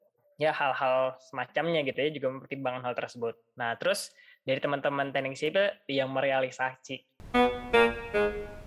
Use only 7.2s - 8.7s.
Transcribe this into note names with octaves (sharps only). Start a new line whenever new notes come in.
B2 B3
A#2 A#3
G#2 G#3